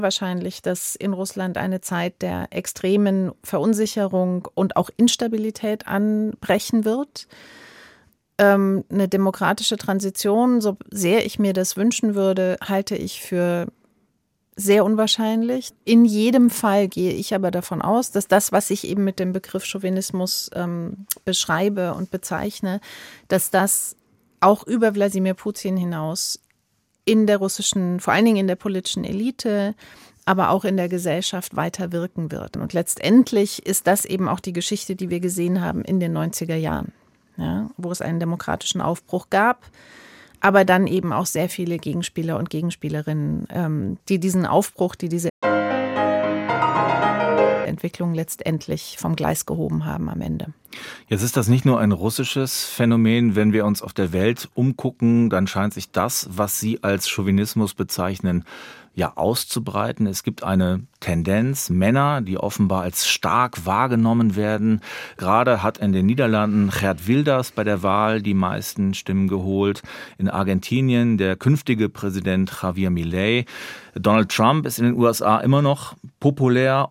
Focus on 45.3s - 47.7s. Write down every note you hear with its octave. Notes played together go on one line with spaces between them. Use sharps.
G#2 C5 F5
C4
G#2 D#5 G#5
G#2
C2 F5 A#5
A#5 D#6
C2 G#5 C6
F5 A#5
G#3 D#5 G#5
A#4 D#5
G#2
G#4 C5